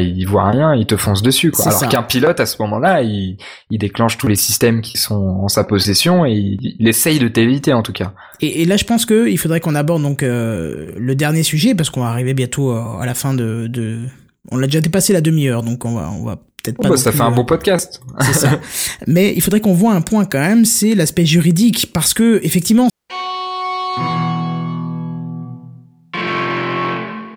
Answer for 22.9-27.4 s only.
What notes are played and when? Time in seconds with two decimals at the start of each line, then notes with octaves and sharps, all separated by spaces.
23.11 F#4
23.97 B2 E3
26.14 F3 A3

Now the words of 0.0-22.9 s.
il voit rien, il te fonce dessus, quoi. Alors qu'un pilote, à ce moment-là, il, il déclenche tous les systèmes qui sont en sa possession et il, il essaye de t'éviter, en tout cas. Et, et là, je pense que il faudrait qu'on aborde donc euh, le dernier sujet parce qu'on va arriver bientôt euh, à la fin de. de... On l'a déjà dépassé la demi-heure, donc on va on va peut-être pas. bah, ça plus, fait un euh, bon podcast. C'est ça. Mais il faudrait qu'on voit un point quand même, c'est l'aspect juridique, parce que effectivement,